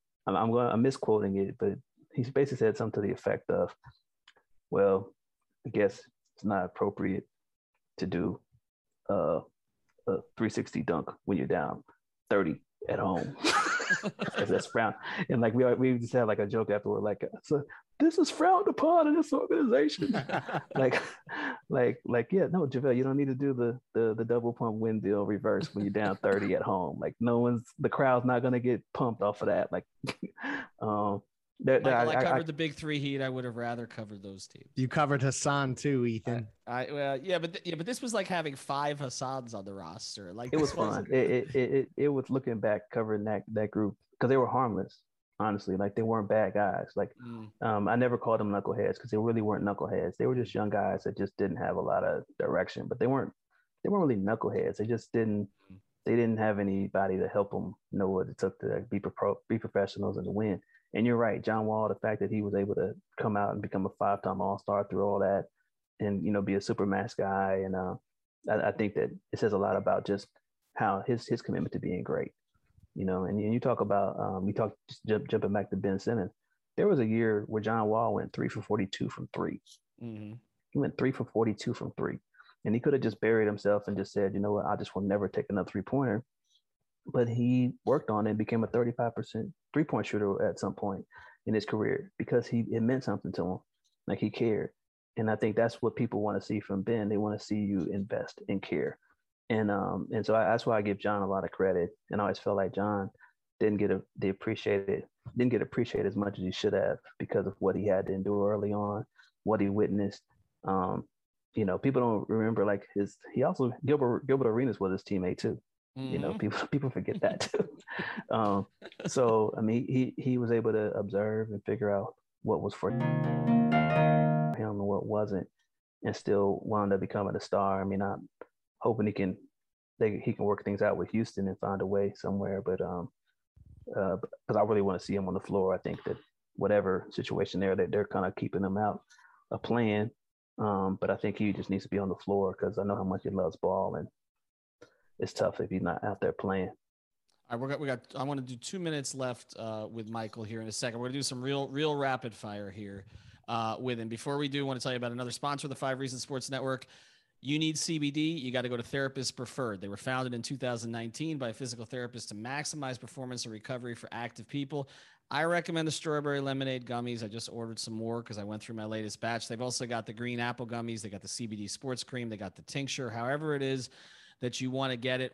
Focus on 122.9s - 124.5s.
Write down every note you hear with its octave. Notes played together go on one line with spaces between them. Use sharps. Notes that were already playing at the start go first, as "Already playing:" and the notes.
Already playing: C3 A#3 F4
D#3
D#2
A#3
D#2 F5
D#5
D#3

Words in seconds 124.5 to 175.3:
him and what wasn't, and still wound up becoming a star. I mean, I'm hoping he can they he can work things out with Houston and find a way somewhere. But um, uh because I really want to see him on the floor. I think that whatever situation there, that they're kind of keeping him out of playing. Um, but I think he just needs to be on the floor because I know how much he loves ball, and it's tough if he's not out there playing. All right, we got, we got. I want to do two minutes left uh, with Michael here in a second. We're gonna do some real, real rapid fire here uh, with him. Before we do, I want to tell you about another sponsor the Five Reasons Sports Network. You need CBD, you got to go to Therapist Preferred. They were founded in 2019 by a physical therapist to maximize performance and recovery for active people. I recommend the strawberry lemonade gummies. I just ordered some more because I went through my latest batch. They've also got the green apple gummies. They got the CBD sports cream. They got the tincture. However, it is that you want to get it.